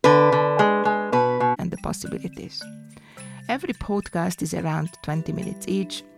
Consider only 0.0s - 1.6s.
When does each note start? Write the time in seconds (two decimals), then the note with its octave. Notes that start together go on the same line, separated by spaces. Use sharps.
0.04 D3 B4
0.32 D3
0.59 G#3
0.85 G#3
1.12 B2 B4
1.40 B2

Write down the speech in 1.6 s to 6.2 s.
and the possibilities. Every podcast is around 20 minutes each.